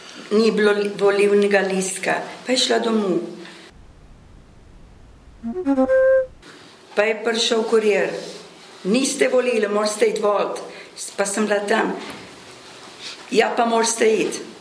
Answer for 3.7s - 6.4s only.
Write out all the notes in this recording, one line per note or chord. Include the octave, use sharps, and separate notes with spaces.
A#3
F#4
C#4
C4
C5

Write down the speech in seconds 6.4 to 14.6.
pa je prišel kurir niste volili, morate iti volt. Pa sem bila tam. Ja, pa morate iti.